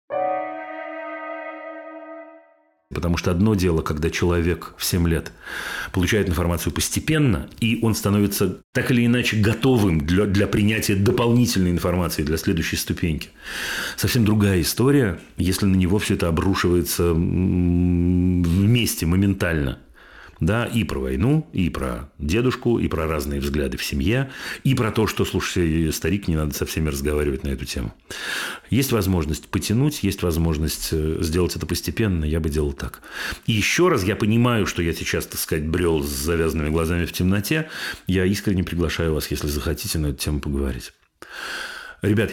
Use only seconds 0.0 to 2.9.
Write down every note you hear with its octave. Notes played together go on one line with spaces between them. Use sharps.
D#4 C#5 D5 E5 F#5